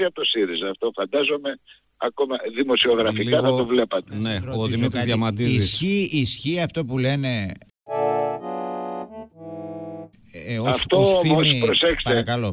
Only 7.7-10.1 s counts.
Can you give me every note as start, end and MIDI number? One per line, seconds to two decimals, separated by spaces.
7.89 8.35 46
7.89 8.35 50
7.89 8.35 69
7.89 8.35 74
7.89 8.35 76
7.89 8.35 80
8.39 9.02 54
8.39 9.02 59
8.39 9.02 62
8.39 9.02 65
8.39 9.02 68
8.39 9.02 75
9.06 9.22 39
9.06 9.22 57
9.32 10.03 44
9.32 10.03 52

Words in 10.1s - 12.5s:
ε, ως, αυτό ως όμως προσέξτε. Παρακαλώ,